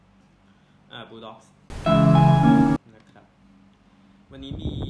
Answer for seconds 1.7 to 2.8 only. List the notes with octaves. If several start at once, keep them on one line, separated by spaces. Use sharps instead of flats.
C#3 E3 G#3 E5
G#5
D#3 A#3 C#4